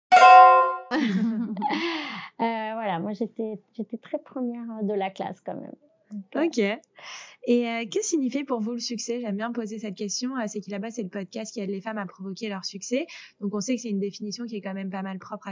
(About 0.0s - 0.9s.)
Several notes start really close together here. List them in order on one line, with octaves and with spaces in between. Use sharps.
F#4 F5 C5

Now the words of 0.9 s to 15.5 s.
euh, voilà, moi, j'étais très première de la classe quand même. Ok. Et euh, que signifie pour vous le succès? J'aime bien poser cette question. Euh, c'est qu'il là-bas, c'est le podcast qui aide les femmes à provoquer leur succès. Donc, on sait que c'est une définition qui est quand même pas mal propre à